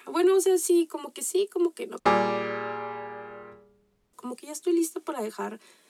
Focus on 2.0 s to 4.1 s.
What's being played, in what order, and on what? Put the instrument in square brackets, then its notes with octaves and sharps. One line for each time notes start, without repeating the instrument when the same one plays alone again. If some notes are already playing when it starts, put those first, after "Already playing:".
[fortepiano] A#2 G3 G#4 D6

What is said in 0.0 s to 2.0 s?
Bueno, o sea, sí, como que sí, como que no.